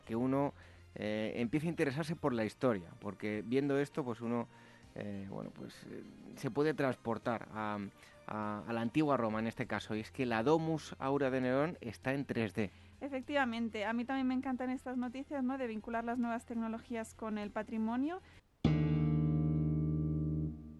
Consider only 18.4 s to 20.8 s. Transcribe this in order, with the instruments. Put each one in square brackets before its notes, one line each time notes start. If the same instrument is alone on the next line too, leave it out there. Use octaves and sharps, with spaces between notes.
[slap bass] D#2 D3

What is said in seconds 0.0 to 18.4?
que uno eh, empiece a interesarse por la historia, porque viendo esto, pues uno eh, bueno, pues eh, se puede transportar a, la antigua Roma en este caso, y es que la Domus Aurea de Nerón está en 3D. Efectivamente, a mí también me encantan estas noticias, ¿no? De vincular las nuevas tecnologías con el patrimonio